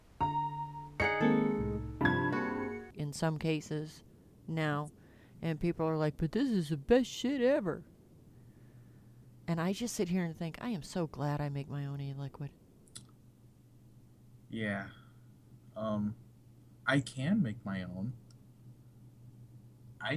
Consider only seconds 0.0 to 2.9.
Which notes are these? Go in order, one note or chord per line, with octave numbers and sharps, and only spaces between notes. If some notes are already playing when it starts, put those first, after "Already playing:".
D3 A#5
D#4 G#4 F#5 C#7
D#3 G#3 A#3 C4 A4
C2 A2
G2 C3 F3 A5 B5 G#6
A#3 C4 F#4 G#4 C#7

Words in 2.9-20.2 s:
in some cases now and people are like, "But this is the best shit ever." And I just sit here and think, I am so glad I make my own e-liquid. Yeah. Um, I can make my own. I